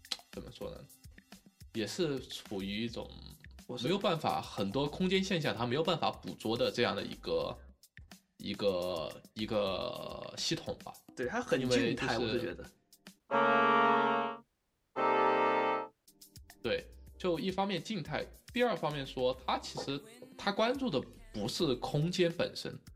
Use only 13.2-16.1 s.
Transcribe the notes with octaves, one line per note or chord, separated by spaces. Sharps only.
C#3 A3 A#3
C3 G3 A#3 D#4 G4 A4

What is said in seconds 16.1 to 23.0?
对，就一方面静态，第二方面说，它其实它关注的不是空间本身，